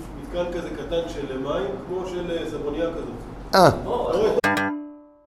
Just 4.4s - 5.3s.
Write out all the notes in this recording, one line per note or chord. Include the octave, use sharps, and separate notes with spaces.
G2
G2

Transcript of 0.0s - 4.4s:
מתקן כזה קטן של מים, כמו של אה. אה,